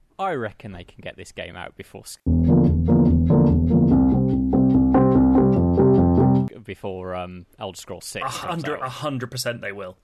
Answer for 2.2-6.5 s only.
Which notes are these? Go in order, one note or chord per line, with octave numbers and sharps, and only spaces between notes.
E1
E2 D3 F3 A#3
E1
E2 D3 F3 A#3
E1
E2 D3 F3 A#3
E1
E2 D3 F3 A#3
C2
C3 G3 C4
C2
C3 G3 C4
C2
C3 G3 C4
C2
C3 G3 C4
F2
C3 G3
F2
C3 G3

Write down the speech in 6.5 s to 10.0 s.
before um, Elder Scrolls Six. A hundred, a hundred percent, they will.